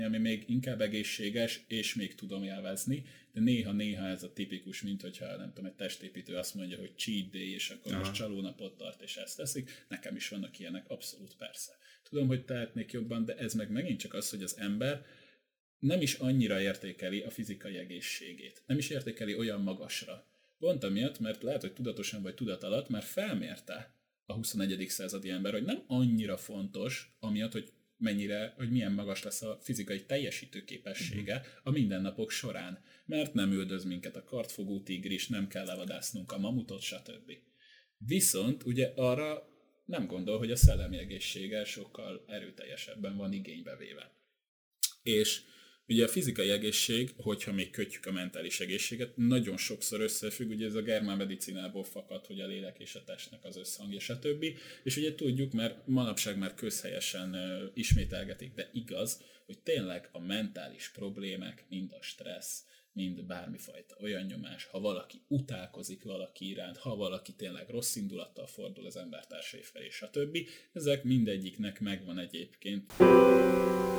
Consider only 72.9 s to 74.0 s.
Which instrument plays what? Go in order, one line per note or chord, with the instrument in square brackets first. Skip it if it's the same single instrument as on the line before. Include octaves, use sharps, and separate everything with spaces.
[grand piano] F#3 C4 G4 B4